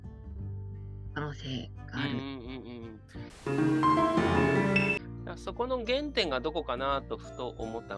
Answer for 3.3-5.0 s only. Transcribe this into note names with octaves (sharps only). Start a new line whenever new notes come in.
C#3
D#3
C6
E4
F1
C#3
G3
E7